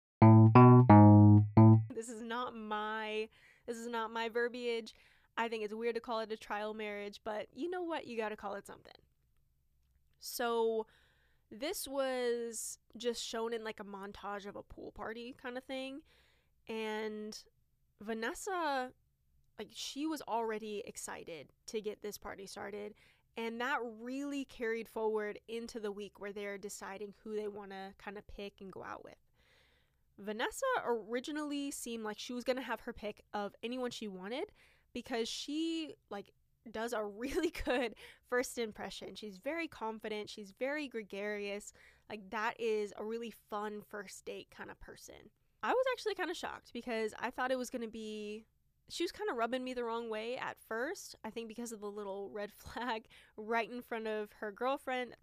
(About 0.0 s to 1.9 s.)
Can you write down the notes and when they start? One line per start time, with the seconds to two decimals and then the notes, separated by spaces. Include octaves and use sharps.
0.22 A2
0.55 B2
0.90 G#2
1.57 A2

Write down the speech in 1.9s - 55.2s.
This is not my this is not my verbiage. I think it's weird to call it a trial marriage, but you know what? You got to call it something. So this was just shown in like a montage of a pool party kind of thing. And Vanessa, like, she was already excited to get this party started. And that really carried forward into the week where they're deciding who they want to kind of pick and go out with. Vanessa originally seemed like she was going to have her pick of anyone she wanted because she like does a really good first impression. She's very confident, she's very gregarious. Like, that is a really fun first date kind of person. I was actually kind of shocked because I thought it was going to be she was kind of rubbing me the wrong way at first. I think because of the little red flag right in front of her girlfriend at